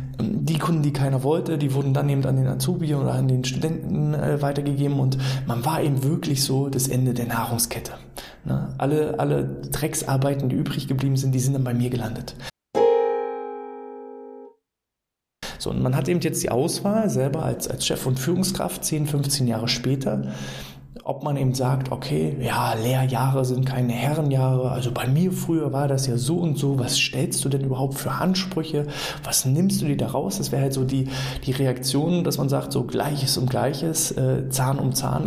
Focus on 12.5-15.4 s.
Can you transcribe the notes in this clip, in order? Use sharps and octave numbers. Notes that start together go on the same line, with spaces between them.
C4 G#4 A#4